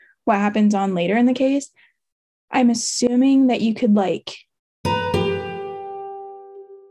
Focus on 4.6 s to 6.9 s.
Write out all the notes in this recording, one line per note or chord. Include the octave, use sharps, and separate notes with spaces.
B4 A#5
G4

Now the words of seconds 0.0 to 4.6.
what happens on later in the case, I'm assuming that you could like